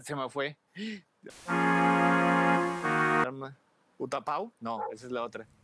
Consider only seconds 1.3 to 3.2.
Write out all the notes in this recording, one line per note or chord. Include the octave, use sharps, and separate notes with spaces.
F3 A#3 C#4 F4 G#4
D#3 A#3 D#4 F#4 A#4